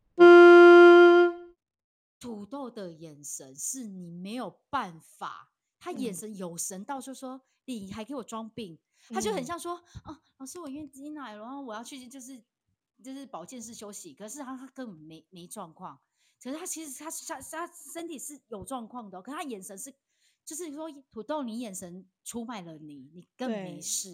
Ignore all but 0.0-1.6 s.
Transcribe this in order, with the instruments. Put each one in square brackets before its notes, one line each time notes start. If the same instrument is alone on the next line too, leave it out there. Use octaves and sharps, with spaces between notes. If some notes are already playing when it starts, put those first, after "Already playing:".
[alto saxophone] F4